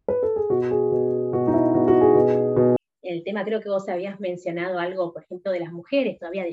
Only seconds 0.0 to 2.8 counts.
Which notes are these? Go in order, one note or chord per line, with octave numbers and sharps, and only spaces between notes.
B4
A4
G#4
B2 F#4
G#4
B2
B2 F#4
D#4
E4
B2 F#4
F#4
G#4
B2
B2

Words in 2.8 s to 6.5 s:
El tema, creo que vos habías mencionado algo, por ejemplo, de las mujeres, todavía de